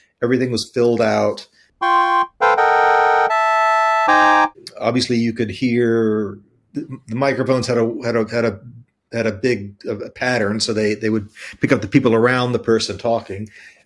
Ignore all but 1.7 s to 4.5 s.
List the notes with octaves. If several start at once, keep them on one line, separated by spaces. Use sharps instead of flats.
F4 G5 C6 C#6
A4 B4 C5 F5 G5
A4 A#4 D#5 F#5 G5
E5 A5
D#4 C5 G5 G#5 A#5 D6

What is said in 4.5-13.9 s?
Obviously, you could hear the, the microphones had a had a had a had a big a pattern, so they they would pick up the people around the person talking,